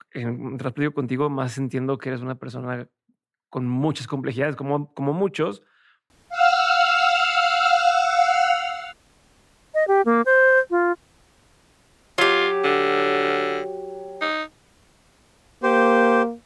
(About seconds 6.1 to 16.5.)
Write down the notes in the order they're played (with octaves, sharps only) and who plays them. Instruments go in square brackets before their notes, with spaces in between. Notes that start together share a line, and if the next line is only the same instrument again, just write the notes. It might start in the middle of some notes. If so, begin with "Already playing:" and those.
[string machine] F5 F#5 E6 F6
[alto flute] D#5
G4
A#3
C5
F4
[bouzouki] F#3 G4 [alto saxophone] F4
[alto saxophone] D3
D#4
[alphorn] A#3 [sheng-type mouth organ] G4 C5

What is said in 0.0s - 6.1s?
en trato contigo más entiendo que eres una persona con muchas complejidades, como, como muchos,